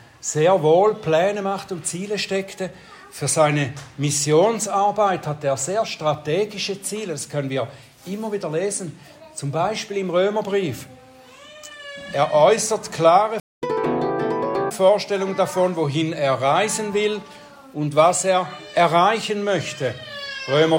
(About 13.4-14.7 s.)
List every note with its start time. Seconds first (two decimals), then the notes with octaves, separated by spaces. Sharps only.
13.63 B4
13.70 A4
13.77 G4
13.83 C#3 E3 B3 F#4
14.01 G4
14.19 B2 A3 A4
14.30 B4
14.42 C#5
14.54 C#3 G3 G4